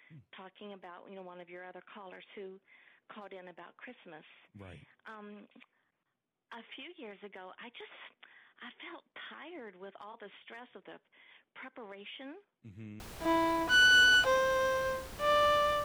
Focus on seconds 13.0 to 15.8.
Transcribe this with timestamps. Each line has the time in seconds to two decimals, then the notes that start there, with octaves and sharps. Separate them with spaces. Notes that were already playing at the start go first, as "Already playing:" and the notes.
13.22 E4
13.69 F#6
14.26 C5
15.21 D5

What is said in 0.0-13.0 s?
mm. Talking about, you know, one of your other callers who called in about Christmas. Right. Um, a few years ago, I just I felt tired with all the stress of the preparation mm-hmm.